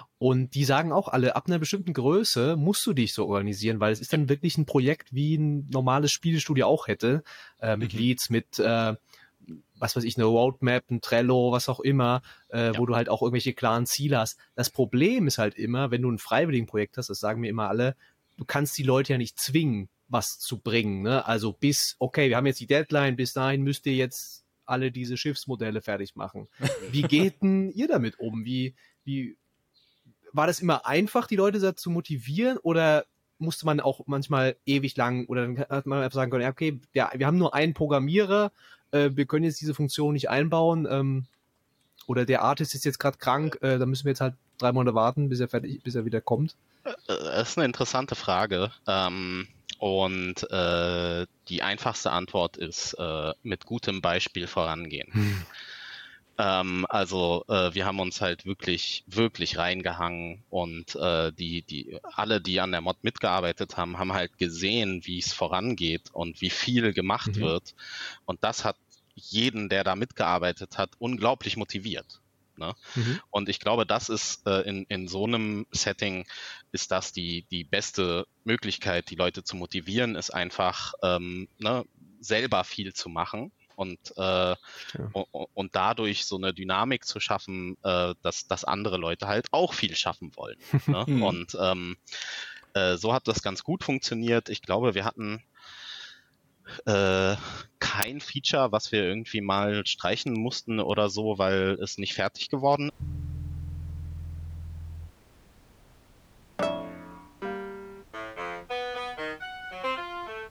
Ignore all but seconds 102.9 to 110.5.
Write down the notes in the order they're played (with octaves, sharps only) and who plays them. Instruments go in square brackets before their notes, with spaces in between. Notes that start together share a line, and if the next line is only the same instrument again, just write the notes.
[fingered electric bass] E1 D3
[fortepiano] F2 A2 [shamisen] D4 E5
[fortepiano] G3 A#3
[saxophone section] A2
F2
B3
B3
D#3
F#5
F#3
C4
F4
A3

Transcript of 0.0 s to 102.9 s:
Und die sagen auch alle, ab einer bestimmten Größe musst du dich so organisieren, weil es ist dann wirklich ein Projekt, wie ein normales Spielestudio auch hätte, äh, mit mhm. Leads, mit äh, was weiß ich, eine Roadmap, ein Trello, was auch immer, äh, ja. wo du halt auch irgendwelche klaren Ziele hast. Das Problem ist halt immer, wenn du ein freiwilligen Projekt hast, das sagen mir immer alle, du kannst die Leute ja nicht zwingen, was zu bringen. Ne? Also bis, okay, wir haben jetzt die Deadline, bis dahin müsst ihr jetzt alle diese Schiffsmodelle fertig machen. Wie geht denn ihr damit um? Wie, wie, war das immer einfach, die Leute dazu zu motivieren oder musste man auch manchmal ewig lang oder dann hat man einfach sagen können, ja, okay, ja, wir haben nur einen Programmierer, äh, wir können jetzt diese Funktion nicht einbauen, ähm, oder der Artist ist jetzt gerade krank, äh, da müssen wir jetzt halt drei Monate warten, bis er fertig, bis er wieder kommt. Äh, das ist eine interessante Frage. Ähm, und äh, die einfachste Antwort ist äh, mit gutem Beispiel vorangehen. Hm. Ähm, also äh, wir haben uns halt wirklich, wirklich reingehangen und äh, die, die, alle, die an der Mod mitgearbeitet haben, haben halt gesehen, wie es vorangeht und wie viel gemacht mhm. wird. Und das hat jeden, der da mitgearbeitet hat, unglaublich motiviert. Ne? Mhm. Und ich glaube, das ist äh, in, in so einem Setting ist das die, die beste Möglichkeit, die Leute zu motivieren, ist einfach ähm, ne, selber viel zu machen und, äh, ja. und dadurch so eine Dynamik zu schaffen, äh, dass, dass andere Leute halt auch viel schaffen wollen. ne? Und ähm, äh, so hat das ganz gut funktioniert. Ich glaube, wir hatten äh, kein Feature, was wir irgendwie mal streichen mussten oder so, weil es nicht fertig geworden